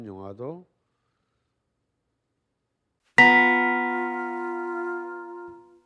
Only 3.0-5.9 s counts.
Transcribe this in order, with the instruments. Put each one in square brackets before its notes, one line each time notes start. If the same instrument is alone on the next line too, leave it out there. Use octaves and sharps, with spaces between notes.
[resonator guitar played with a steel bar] B3 [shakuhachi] F4 [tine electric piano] A#5 [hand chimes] B6